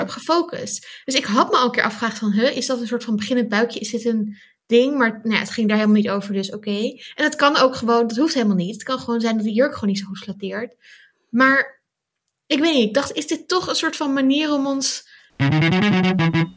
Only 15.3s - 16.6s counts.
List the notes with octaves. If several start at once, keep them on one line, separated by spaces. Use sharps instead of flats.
C#3
D#3
E3
F#3
G#3
F#3
F#3
E3
E3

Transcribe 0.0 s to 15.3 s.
op gefocust. Dus ik had me al een keer afgevraagd van, huh, is dat een soort van beginnend buikje? Is dit een ding? Maar nou, ja, het ging daar helemaal niet over, dus oké. En het kan ook gewoon, dat hoeft helemaal niet. Het kan gewoon zijn dat de jurk gewoon niet zo goed flatteert. Maar ik weet niet, ik dacht, is dit toch een soort van manier om ons